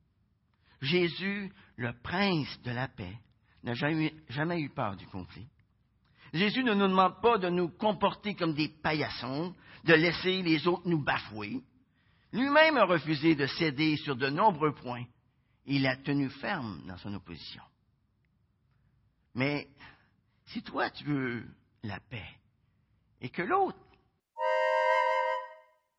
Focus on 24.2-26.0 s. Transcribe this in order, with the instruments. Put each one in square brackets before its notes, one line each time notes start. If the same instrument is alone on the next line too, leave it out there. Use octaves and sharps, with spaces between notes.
[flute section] C5 D#5 A#5 B5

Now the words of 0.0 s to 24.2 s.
Jésus, le prince de la paix, n'a jamais, eu peur du conflit. Jésus ne nous demande pas de nous comporter comme des paillassons, de laisser les autres nous bafouer. Lui-même a refusé de céder sur de nombreux points il a tenu ferme dans son opposition. Mais si toi tu veux la paix et que l'autre